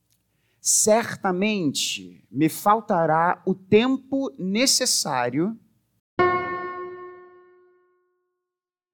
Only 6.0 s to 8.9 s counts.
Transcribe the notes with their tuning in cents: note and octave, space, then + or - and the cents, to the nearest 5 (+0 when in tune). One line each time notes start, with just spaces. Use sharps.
F#4 -40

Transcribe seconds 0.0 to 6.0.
Certamente me faltará o tempo necessário